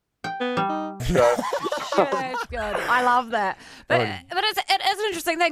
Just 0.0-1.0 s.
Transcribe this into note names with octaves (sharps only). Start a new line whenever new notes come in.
G5
B3
G3
D#4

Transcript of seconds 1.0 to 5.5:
So Yeah, that's good. I love that. But but it's it is an interesting thing.